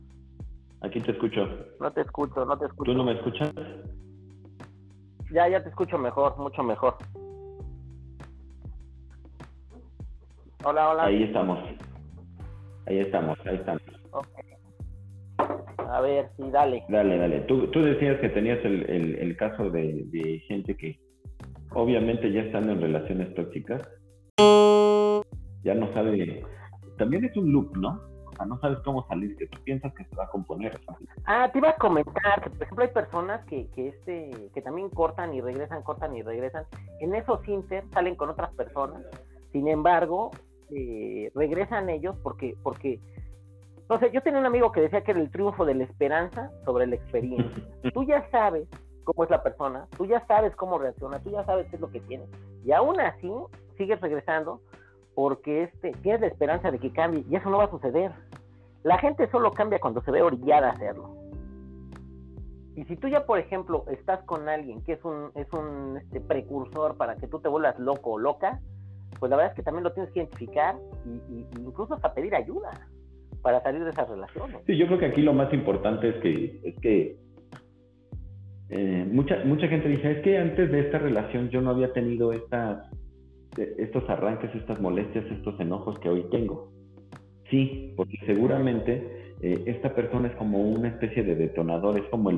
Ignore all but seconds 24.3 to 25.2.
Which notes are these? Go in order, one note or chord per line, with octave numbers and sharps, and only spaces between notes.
G#3